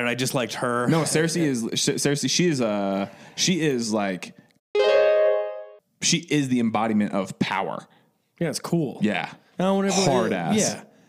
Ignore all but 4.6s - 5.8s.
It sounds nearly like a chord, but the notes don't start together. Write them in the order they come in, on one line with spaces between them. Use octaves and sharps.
G#4 C5 D#5 C#5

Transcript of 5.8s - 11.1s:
she is the embodiment of power. Yeah, it's cool. Yeah. Whatever. Hard ass. Yeah.